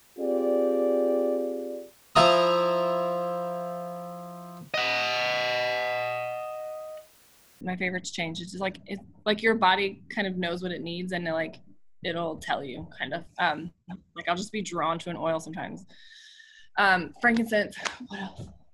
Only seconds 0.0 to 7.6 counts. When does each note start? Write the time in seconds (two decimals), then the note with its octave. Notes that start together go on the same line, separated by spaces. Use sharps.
0.19 C4 F4 G4 G#4 D5
2.16 F3 E4 A#5 D#6
4.74 D#5 F#5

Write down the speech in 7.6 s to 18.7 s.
My favorites change. It's just like it's like your body kind of knows what it needs and it, like it'll tell you kind of. Um, like I'll just be drawn to an oil sometimes. Um, frankincense. What else?